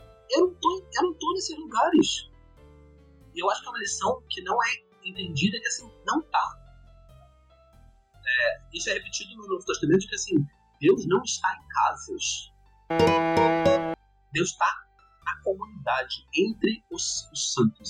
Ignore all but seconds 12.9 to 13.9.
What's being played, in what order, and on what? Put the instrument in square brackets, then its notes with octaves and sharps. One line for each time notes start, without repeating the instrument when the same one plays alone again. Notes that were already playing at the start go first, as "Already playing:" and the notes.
Already playing: [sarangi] E3
[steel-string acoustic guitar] A#4
B4
A#4
C#5